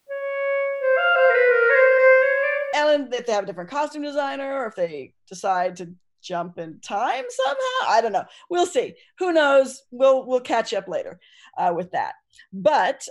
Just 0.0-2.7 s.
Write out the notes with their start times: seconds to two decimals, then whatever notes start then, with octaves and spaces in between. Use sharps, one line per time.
0.09 C#5
0.80 C5
0.98 F5
1.16 C5
1.30 A#4
1.34 B4
1.51 A#4
1.70 C#5
1.75 C5
1.98 C5
2.23 C#5
2.43 D5
2.51 C#5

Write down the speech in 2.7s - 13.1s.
Ellen if they have a different costume designer or if they decide to jump in time somehow, I don't know. We'll see. Who knows? We'll we'll catch up later uh, with that. But